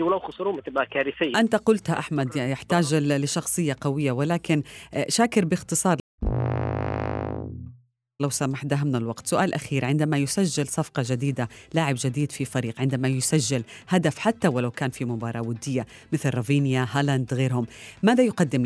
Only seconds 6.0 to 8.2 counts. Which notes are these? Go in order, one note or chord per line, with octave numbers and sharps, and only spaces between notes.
G#1 F2 B2